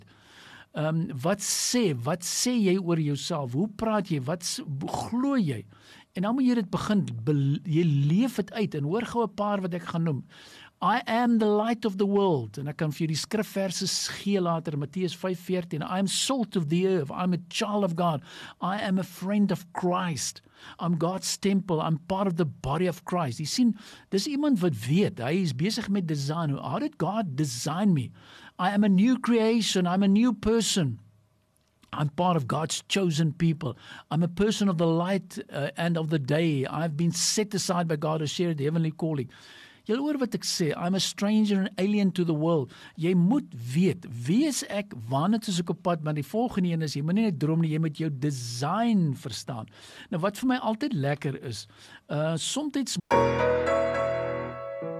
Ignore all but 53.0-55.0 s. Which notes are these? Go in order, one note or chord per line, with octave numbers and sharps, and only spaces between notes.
E1 E2 B2 G#3 A#4 C#5
B4 D#5
C#5 E5
C#5 E5
E3